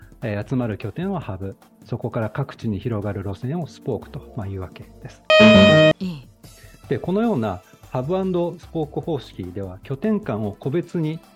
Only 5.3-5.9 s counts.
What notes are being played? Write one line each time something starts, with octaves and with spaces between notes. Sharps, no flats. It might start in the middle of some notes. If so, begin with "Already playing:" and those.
Already playing: D#5
A2 A3
G2 G3
D#3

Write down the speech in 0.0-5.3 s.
えー集まる拠点をハブ、そこから各地に広がる路線をスポークと、まあ、いうわけです。